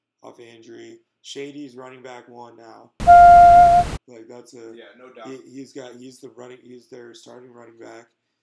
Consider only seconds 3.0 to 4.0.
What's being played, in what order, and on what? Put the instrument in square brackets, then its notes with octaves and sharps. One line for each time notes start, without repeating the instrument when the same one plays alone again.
[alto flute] F5